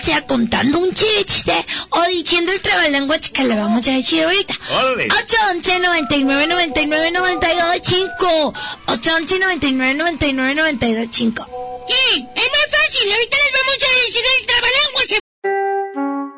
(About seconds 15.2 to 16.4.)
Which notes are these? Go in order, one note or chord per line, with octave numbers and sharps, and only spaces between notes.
G4
C#4